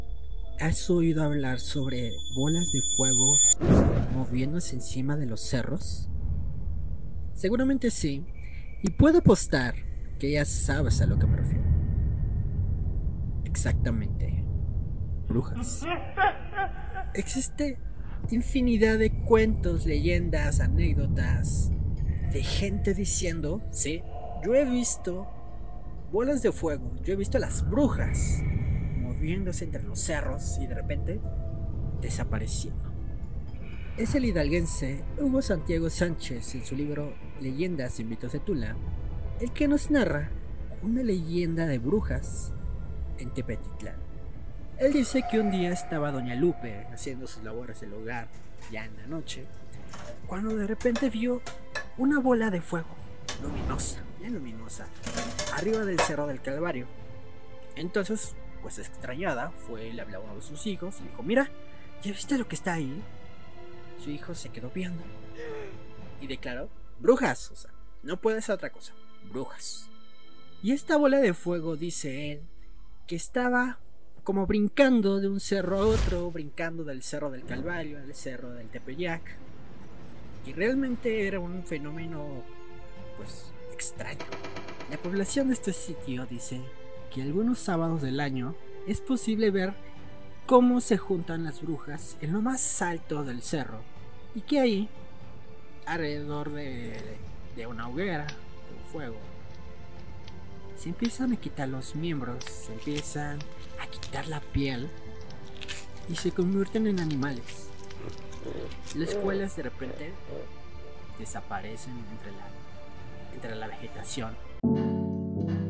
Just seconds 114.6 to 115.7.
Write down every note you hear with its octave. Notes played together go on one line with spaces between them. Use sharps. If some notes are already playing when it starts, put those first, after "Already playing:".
F#2 D3 A3
G2 E3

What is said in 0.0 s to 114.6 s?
has oído hablar sobre bolas de fuego moviéndose encima de los cerros? Seguramente sí, y puedo apostar que ya sabes a lo que me refiero. Exactamente. Brujas. Existe infinidad de cuentos, leyendas, anécdotas de gente diciendo, sí, yo he visto bolas de fuego, yo he visto a las brujas moviéndose entre los cerros y de repente desapareciendo. Es el hidalguense Hugo Santiago Sánchez en su libro Leyendas y mitos de Tula, el que nos narra una leyenda de brujas en Tepetitlán. Él dice que un día estaba Doña Lupe haciendo sus labores del hogar, ya en la noche, cuando de repente vio una bola de fuego, luminosa, bien luminosa, arriba del cerro del Calvario. Entonces, pues extrañada, fue y le habló a uno de sus hijos y dijo, mira, ¿ya viste lo que está ahí? Su hijo se quedó viendo y declaró, brujas, o sea, no puede ser otra cosa, brujas. Y esta bola de fuego, dice él, que estaba como brincando de un cerro a otro, brincando del cerro del Calvario al cerro del Tepeyac. Y realmente era un fenómeno, pues, extraño. La población de este sitio dice que algunos sábados del año es posible ver cómo se juntan las brujas en lo más alto del cerro y que ahí, alrededor de, una hoguera, de un fuego, se empiezan a quitar los miembros, se empiezan a quitar la piel y se convierten en animales. Las cuales de repente desaparecen entre la, entre la vegetación.